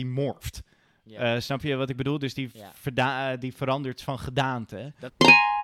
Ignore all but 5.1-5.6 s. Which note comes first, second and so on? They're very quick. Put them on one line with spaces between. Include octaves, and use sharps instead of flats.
C6 A#5 G#5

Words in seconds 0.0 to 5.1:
die morft. Ja. Eh, snap je wat ik bedoel? Dus die, Ja. eh, die verandert van gedaante. dat